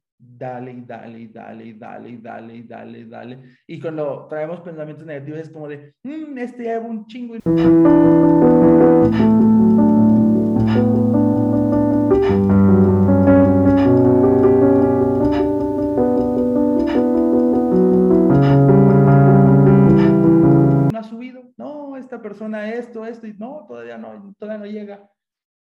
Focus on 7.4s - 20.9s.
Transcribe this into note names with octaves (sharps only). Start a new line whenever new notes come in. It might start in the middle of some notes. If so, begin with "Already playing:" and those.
E3
E3
D4
E3
D4
B3
E3
B3
A2
A3
A3
F#3
D4
A2
A2
A3
A2
B3
B3
D4
A2
D4
D4
D4
G4
G2
G2
F#3
G2
C#4
C#4
C#4
C#4
B2
B2
G4
G4
C#4
C#4
G4
D4
G4
D4
D4
B3
B3
B3
D4
E4
B3
E4
B3
B3
F#3
F#3
E4
C#3
C#3
G3
C#3
C#3
G3
C#3
G3
E3
E4
E3
C#3
E4